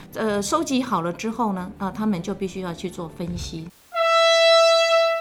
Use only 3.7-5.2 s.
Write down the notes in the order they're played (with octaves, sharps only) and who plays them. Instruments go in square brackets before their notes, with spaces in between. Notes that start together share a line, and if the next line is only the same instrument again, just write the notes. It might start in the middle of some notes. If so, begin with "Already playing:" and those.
[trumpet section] E5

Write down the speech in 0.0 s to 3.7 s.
呃，收集好了之后呢，啊，他们就必须要去做分析。